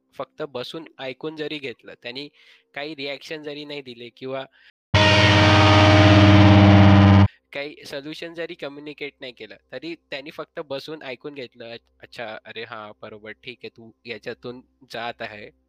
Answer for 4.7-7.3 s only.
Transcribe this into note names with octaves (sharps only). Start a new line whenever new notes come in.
G2 D#4